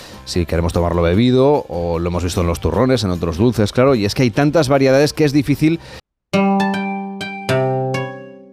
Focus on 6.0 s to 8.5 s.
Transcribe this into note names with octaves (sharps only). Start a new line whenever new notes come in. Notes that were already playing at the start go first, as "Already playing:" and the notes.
G3
A5
G5
G5
C3
C#5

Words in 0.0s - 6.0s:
si queremos tomarlo bebido, o lo hemos visto en los turrones, en otros dulces, claro, y es que hay tantas variedades que es difícil